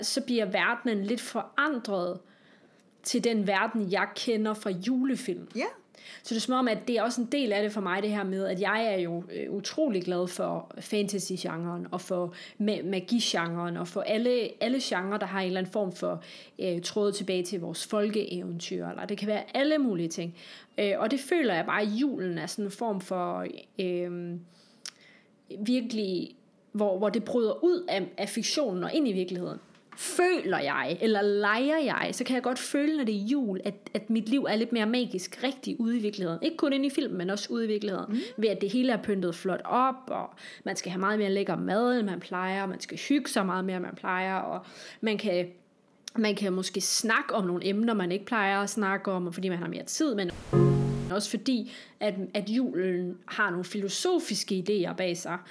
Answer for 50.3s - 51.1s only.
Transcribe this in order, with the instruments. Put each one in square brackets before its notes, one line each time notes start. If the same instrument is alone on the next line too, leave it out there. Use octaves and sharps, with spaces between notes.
[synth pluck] C#3 F#3 A#3 F4 G#4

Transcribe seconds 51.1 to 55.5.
også fordi, at, at julen har nogle filosofiske idéer bag sig,